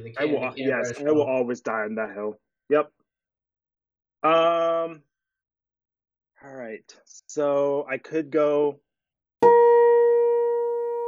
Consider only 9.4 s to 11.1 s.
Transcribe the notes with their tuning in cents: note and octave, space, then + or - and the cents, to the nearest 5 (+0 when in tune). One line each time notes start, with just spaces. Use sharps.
A#4 +25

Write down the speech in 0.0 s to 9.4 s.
The I will. yes, I will always die on that hill. Yep. Um. All right, so I could go